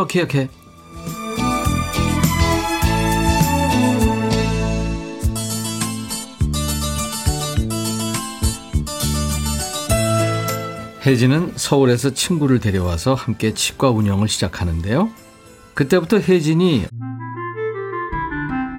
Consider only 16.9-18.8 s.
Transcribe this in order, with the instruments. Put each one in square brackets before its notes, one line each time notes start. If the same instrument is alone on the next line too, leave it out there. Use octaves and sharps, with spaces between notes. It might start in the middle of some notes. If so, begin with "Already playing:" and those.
Already playing: [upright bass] A#2
[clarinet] C4
E4
F4
A4
G4
F4
[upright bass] D3 [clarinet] E4
[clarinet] D4
[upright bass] E3 [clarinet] C4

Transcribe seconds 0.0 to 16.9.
와 계약해 혜진은 서울에서 친구를 데려와서 함께 치과 운영을 시작하는데요. 그때부터 혜진이